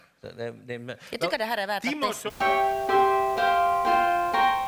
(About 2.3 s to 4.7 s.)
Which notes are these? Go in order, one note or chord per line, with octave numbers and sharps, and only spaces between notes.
G4 C#5 E5 G5
G4 C5 E5
G4 C5 F5 C6
F4 C5 G5
C5 G5 A#5 C#6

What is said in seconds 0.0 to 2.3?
Det, det, Jag tycker det här är värt att Timo testa.